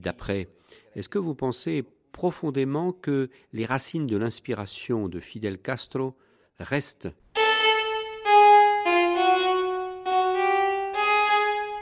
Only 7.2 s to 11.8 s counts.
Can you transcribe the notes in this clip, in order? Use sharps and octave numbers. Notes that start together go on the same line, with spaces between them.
A4
G#4
F4
F#4
F#4
G4
G#4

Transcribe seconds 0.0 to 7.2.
d'après, est-ce que vous pensez profondément que les racines de l'inspiration de Fidel Castro restent